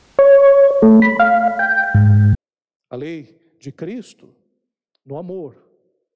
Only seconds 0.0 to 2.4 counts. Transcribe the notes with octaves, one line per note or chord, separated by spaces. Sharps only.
C#5
A3
B5
F5
G5
G#2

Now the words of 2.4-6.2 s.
a lei de Cristo no amor,